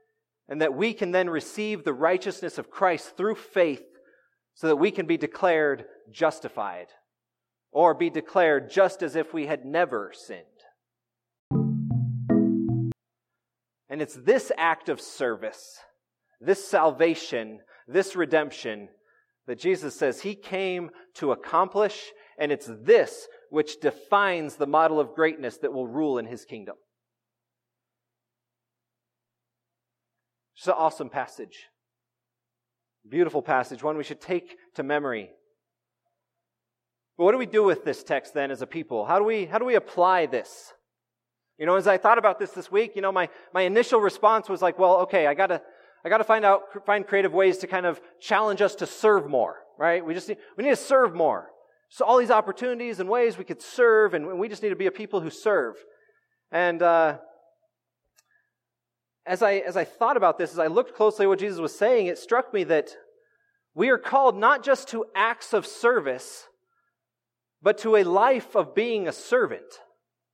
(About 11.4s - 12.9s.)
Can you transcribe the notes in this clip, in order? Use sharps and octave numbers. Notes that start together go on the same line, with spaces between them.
C#3 F3 A3
B2
G#3 B3 E4
B2